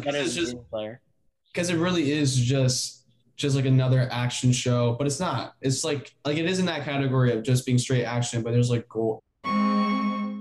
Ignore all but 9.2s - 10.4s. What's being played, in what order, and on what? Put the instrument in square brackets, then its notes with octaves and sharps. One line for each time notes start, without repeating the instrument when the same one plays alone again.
[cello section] G#3 C4 [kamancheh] C#6